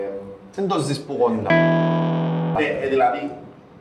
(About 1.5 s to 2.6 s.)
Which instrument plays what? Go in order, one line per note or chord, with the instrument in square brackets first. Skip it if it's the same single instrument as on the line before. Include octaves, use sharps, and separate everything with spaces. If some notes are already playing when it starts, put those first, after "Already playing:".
Already playing: [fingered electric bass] E3 B3 D4 [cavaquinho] E4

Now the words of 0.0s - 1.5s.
Δεν το ζεις που κοντά.